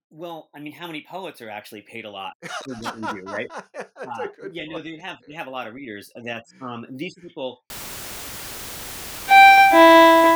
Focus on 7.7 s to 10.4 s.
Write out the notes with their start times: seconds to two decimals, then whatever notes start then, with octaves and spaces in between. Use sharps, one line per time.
9.30 G5
9.73 E4